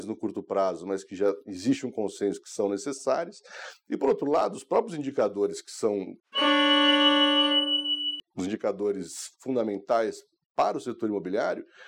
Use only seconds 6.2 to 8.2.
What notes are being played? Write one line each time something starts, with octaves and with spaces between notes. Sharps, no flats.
D4 C#5 F#7